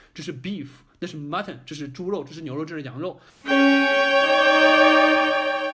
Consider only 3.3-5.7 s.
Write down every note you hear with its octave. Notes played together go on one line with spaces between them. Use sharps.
C#4 C#5 G5
D#4 D5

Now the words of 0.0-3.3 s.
这是 beef，那是 mutton，这是猪肉，这是牛肉，这是羊肉。